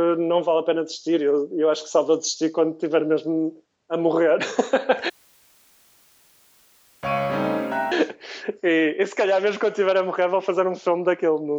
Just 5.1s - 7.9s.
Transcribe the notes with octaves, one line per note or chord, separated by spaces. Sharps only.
C#2 C#5 F5 C#6 D7 D#7
G3 A3 C4 C#4 D#4
E5 G5 A#5 F#6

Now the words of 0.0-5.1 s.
não vale a pena desistir. Eu, eu acho que só vou desistir quando estiver mesmo a morrer.